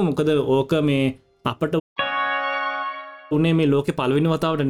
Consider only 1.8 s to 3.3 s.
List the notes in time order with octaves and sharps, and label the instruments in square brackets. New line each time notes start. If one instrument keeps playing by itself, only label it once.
[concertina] C#4 D#5 F#5 [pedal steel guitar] C#5 [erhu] C#6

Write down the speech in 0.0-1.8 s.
මොකද ඕක මේ අපට